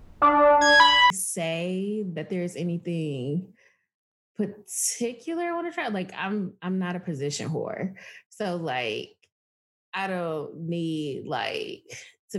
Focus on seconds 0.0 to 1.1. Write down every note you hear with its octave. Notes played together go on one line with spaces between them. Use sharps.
D4
G#6
B5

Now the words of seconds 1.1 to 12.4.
say that there's anything particular I want to try. Like I'm I'm not a position whore. So like I don't need like to